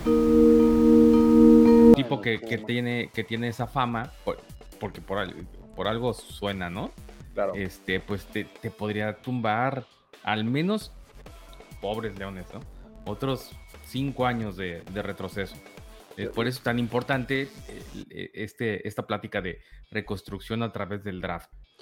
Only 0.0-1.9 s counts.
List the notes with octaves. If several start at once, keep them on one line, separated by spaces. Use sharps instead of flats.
A#3 D#4 A#4
A#3 D#4 A#4
A#3 D#4 A#4
A#3 D#4 A#4